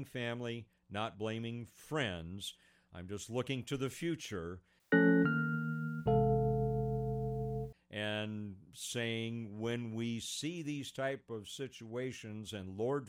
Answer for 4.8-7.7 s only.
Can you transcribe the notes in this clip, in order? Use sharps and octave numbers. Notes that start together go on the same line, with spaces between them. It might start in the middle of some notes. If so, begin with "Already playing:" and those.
F3 A3 C#4 A4 F#6 A#6
D#3 A#3 F6
A1 C3 G#3 A4 F5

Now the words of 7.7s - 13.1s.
and saying when we see these type of situations and lord